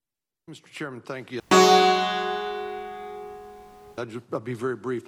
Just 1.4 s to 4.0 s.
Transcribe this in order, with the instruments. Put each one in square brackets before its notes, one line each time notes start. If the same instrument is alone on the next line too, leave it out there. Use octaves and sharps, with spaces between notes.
[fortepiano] F#3 [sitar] G#3 F#4